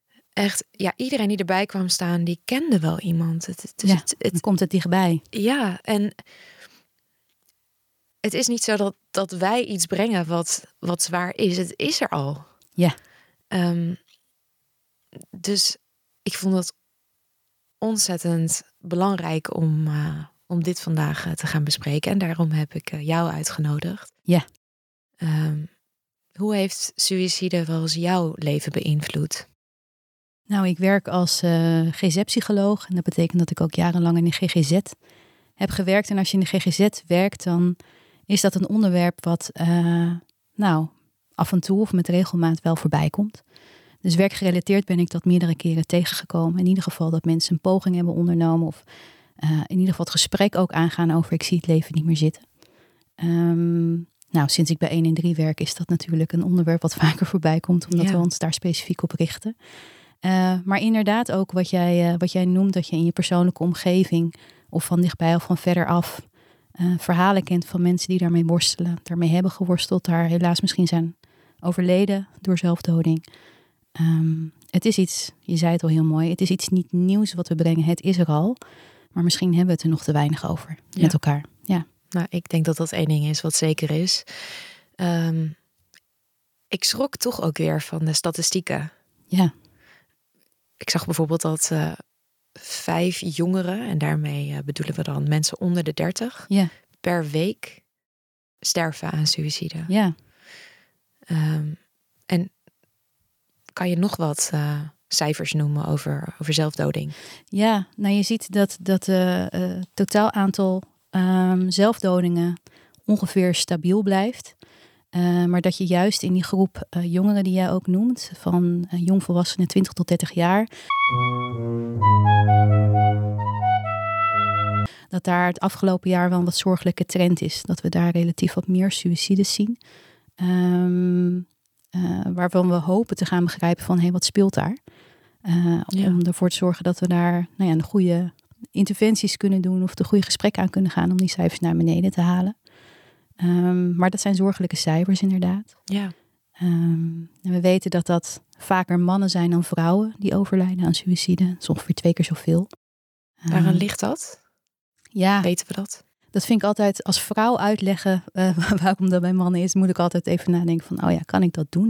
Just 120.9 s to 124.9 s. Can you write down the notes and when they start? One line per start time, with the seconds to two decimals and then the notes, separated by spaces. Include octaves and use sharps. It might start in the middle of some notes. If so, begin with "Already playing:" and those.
Already playing: C#6
121.09 B2
121.55 A#2
122.01 G#2 B5
122.24 G#5
122.47 F#5
122.69 E5
122.92 F#5
123.38 A#5
123.45 B5
123.52 A#5
123.60 F#5
123.83 E5
124.28 G#2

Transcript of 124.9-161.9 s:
dat daar het afgelopen jaar wel een wat zorgelijke trend is. Dat we daar relatief wat meer suïcides zien. Ehm, waarvan we hopen te gaan begrijpen van hé, hey, wat speelt daar? Ja. Om ervoor te zorgen dat we daar nou ja, de goede interventies kunnen doen of de goede gesprekken aan kunnen gaan om die cijfers naar beneden te halen. Um, maar dat zijn zorgelijke cijfers inderdaad. Ja. Um, en we weten dat dat vaker mannen zijn dan vrouwen die overlijden aan suïcide. Dat is ongeveer twee keer zoveel. Waaraan ligt dat? Ja. Weten we dat? Dat vind ik altijd als vrouw uitleggen uh, waarom dat bij mannen is, moet ik altijd even nadenken van, oh ja, kan ik dat doen?